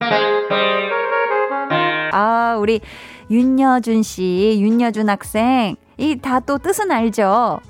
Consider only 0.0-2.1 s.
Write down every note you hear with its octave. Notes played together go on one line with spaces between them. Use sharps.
A#3
G#3 G#4 C5
G3 C5 D#5
A#4 C#5
C5
A#4 C#5
G#4 C5
C#4
D#3 F4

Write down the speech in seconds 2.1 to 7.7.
아, 우리 윤여준 씨, 윤여준 학생. 이 다 또 뜻은 알죠?